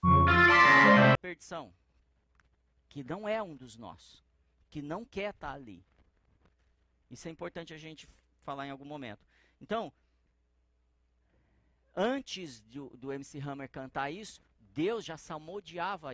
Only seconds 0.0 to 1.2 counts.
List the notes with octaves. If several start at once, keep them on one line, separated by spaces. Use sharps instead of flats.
F2 C#3 C#6
F4 E6 A6
D5 A5 C6 D6 B6
D#2 C#3 A#6
G#3 C5 D5
A2 C3 E5 G6